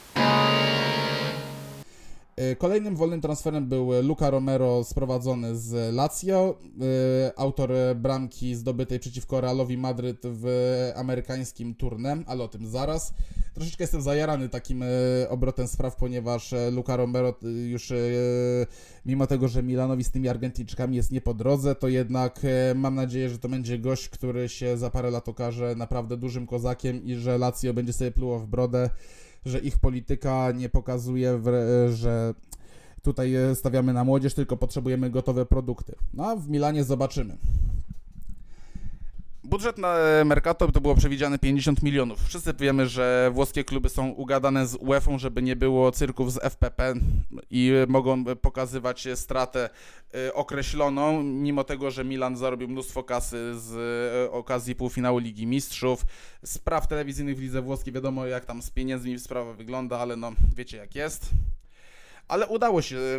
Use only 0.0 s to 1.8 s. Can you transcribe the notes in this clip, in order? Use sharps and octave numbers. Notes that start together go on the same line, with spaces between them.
D2 A#2 C#3 G#3 B3 A#4 B5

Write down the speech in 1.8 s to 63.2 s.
E, kolejnym wolnym transferem był Luca Romero sprowadzony z Lazio, e, autor bramki zdobytej przeciwko Realowi Madryt w amerykańskim turnem, ale o tym zaraz. Troszeczkę jestem zajarany takim e, obrotem spraw, ponieważ Luca Romero już mimo tego, że Milanowi z tymi Argentyńczykami jest nie po drodze, to jednak mam nadzieję, że to będzie gość, który się za parę lat okaże naprawdę dużym kozakiem i że Lazio będzie sobie pluło w brodę że ich polityka nie pokazuje, że tutaj stawiamy na młodzież, tylko potrzebujemy gotowe produkty. No a w Milanie zobaczymy. Budżet na Mercato to było przewidziane 50 milionów. Wszyscy wiemy, że włoskie kluby są ugadane z UEFA, żeby nie było cyrków z FPP i mogą pokazywać stratę y, określoną, mimo tego, że Milan zarobił mnóstwo kasy z y, okazji półfinału Ligi Mistrzów. Spraw telewizyjnych w lidze włoskiej wiadomo jak tam z pieniędzmi sprawa wygląda, ale no wiecie jak jest ale udało się,